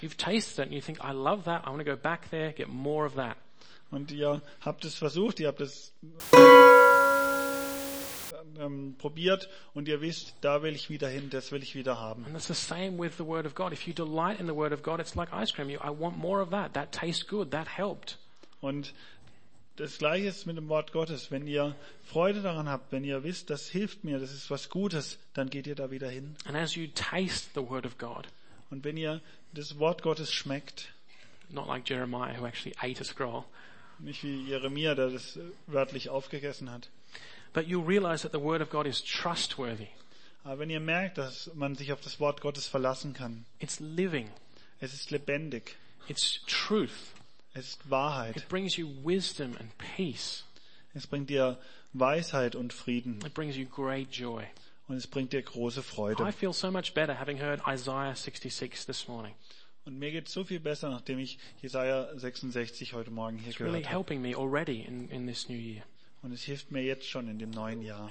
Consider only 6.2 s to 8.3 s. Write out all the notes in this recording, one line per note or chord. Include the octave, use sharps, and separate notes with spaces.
C#4 B4